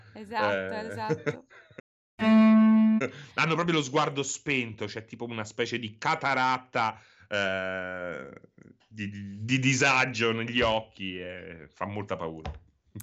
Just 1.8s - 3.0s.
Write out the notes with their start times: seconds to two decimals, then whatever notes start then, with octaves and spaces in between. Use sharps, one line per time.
2.20 A3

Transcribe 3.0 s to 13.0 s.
Hanno proprio lo sguardo spento, c'è tipo una specie di cataratta eh, di, di disagio negli occhi e fa molta paura.